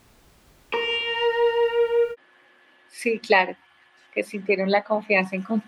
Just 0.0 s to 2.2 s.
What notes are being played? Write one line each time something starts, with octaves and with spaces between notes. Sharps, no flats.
A#4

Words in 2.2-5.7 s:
Sí, claro, que sintieron la confianza en